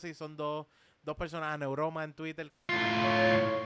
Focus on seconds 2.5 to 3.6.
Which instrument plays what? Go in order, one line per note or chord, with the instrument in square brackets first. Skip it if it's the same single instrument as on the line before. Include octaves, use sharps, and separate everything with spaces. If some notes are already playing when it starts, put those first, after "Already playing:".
[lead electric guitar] A2 F4
[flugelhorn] C#5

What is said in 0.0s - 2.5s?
sí, son dos, dos personas a Neuroma en Twitter,